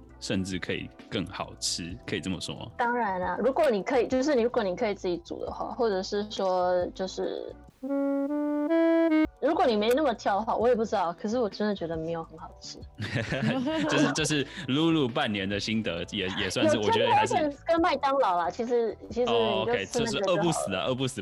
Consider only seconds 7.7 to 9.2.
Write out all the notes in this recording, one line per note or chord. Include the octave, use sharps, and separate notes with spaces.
C4
C#4
D4
E4
D#4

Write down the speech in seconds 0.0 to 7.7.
甚至可以更好吃，可以这么说吗？当然啦，如果你可以，就是你如果你可以自己煮的话，或者是说，就是